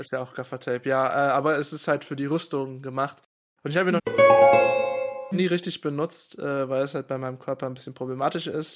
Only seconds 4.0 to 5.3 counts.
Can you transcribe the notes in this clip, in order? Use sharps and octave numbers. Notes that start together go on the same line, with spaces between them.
B4
C#5
G#5
F5
C5